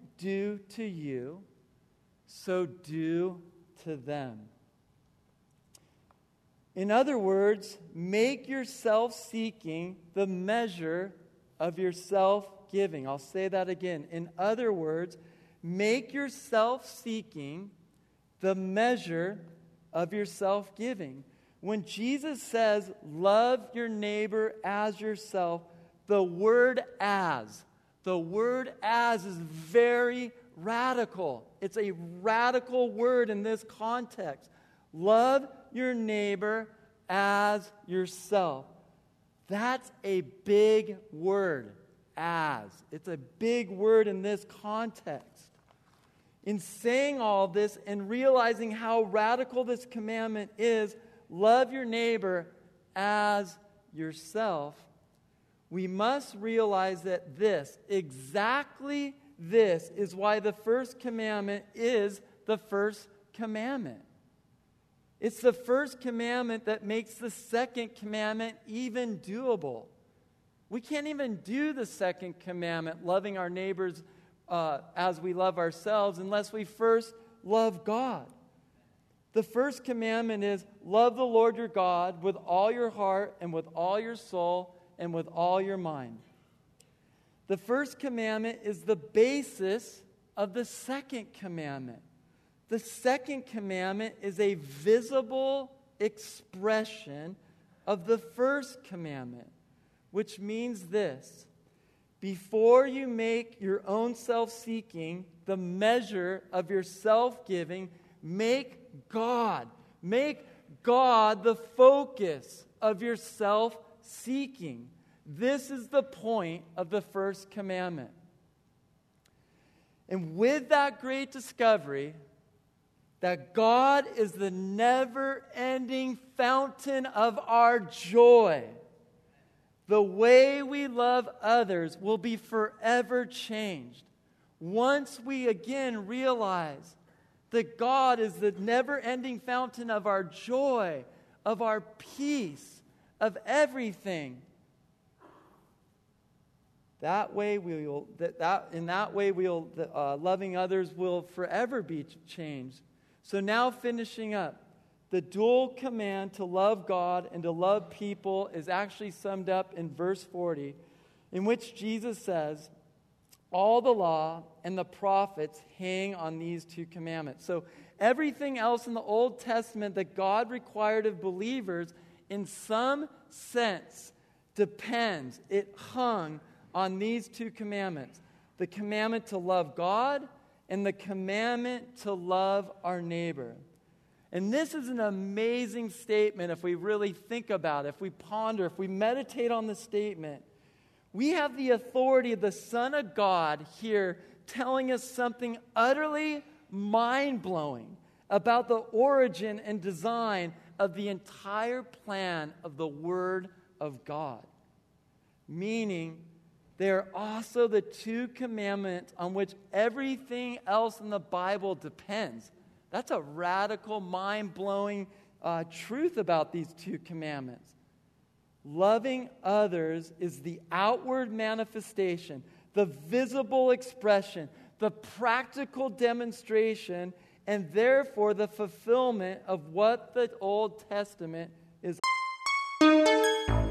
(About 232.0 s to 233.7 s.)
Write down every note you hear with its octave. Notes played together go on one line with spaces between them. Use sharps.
C6
C#6
D#4
A4
G#6
A1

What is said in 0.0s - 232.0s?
do to you, so do to them. In other words, make your self seeking the measure of your self giving. I'll say that again. In other words, make your self seeking the measure of your self giving. When Jesus says, love your neighbor as yourself, the word as the word as is very radical. It's a radical word in this context. Love your neighbor as yourself. That's a big word, as. It's a big word in this context. In saying all this and realizing how radical this commandment is, love your neighbor as yourself we must realize that this, exactly this, is why the first commandment is the first commandment. It's the first commandment that makes the second commandment even doable. We can't even do the second commandment, loving our neighbors uh, as we love ourselves, unless we first love God. The first commandment is love the Lord your God with all your heart and with all your soul and with all your mind. The first commandment is the basis of the second commandment. The second commandment is a visible expression of the first commandment, which means this before you make your own self seeking the measure of your self giving, make God, make God the focus of your self seeking. This is the point of the first commandment. And with that great discovery, that God is the never ending fountain of our joy, the way we love others will be forever changed. Once we again realize that God is the never ending fountain of our joy, of our peace, of everything. That way, we will, that, that, in that way, we'll, uh, loving others will forever be changed. So, now finishing up, the dual command to love God and to love people is actually summed up in verse 40, in which Jesus says, All the law and the prophets hang on these two commandments. So, everything else in the Old Testament that God required of believers in some sense, depends, it hung on these two commandments the commandment to love God and the commandment to love our neighbor. And this is an amazing statement if we really think about it, if we ponder, if we meditate on the statement. We have the authority of the Son of God here telling us something utterly mind blowing about the origin and design of the entire plan of the Word of God. Meaning, they are also the two commandments on which everything else in the Bible depends. That's a radical, mind blowing uh, truth about these two commandments. Loving others is the outward manifestation, the visible expression, the practical demonstration, and therefore the fulfillment of what the Old Testament is